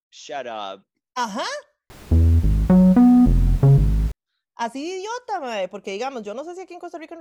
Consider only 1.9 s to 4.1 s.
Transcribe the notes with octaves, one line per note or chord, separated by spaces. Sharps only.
E2
G#1
F#3
B3
F1
C#3
G#1